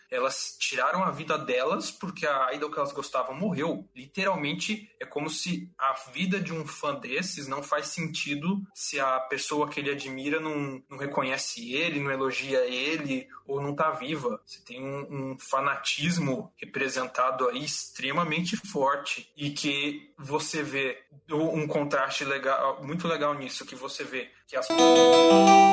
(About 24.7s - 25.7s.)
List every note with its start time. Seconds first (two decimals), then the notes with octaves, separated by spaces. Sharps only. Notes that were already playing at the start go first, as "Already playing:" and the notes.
Already playing: E4
24.78 B3
24.96 B3
25.13 E4
25.30 G3
25.47 G4